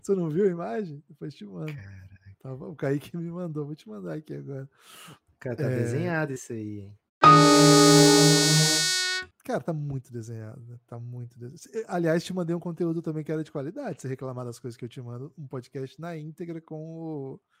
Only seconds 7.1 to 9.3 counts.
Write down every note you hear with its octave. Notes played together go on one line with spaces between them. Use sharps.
D#3 D4 F#4 G#4 D#6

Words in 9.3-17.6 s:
Cara, tá muito desenhado, né? Tá muito desenhado. Aliás, te mandei um conteúdo também que era de qualidade. Você reclamar das coisas que eu te mando, um podcast na íntegra com o